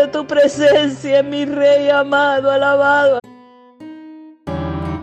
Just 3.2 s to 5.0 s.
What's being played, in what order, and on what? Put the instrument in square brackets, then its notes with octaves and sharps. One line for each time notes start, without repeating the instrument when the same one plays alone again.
[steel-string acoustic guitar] B3
D#4
[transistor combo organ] E2 D3 G3 [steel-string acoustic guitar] C#4 D#4
[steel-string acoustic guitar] G2 D#4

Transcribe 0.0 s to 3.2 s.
de tu presencia, mi Rey amado, alabado